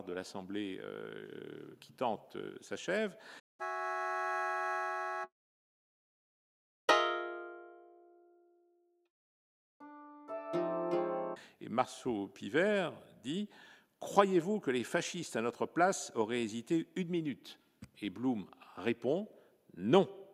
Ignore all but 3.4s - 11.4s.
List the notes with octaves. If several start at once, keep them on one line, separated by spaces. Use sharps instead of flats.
F#4 E5 G#5
F4 G#4 A#4 D#5 E5
D4
A4 D5 E5
F3 C4 D#4 G4 A4
G#3 C4 F4 C#5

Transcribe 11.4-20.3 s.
Et Marceau Pivert dit Croyez-vous que les fascistes à notre place auraient hésité une minute? Et Blum répond Non,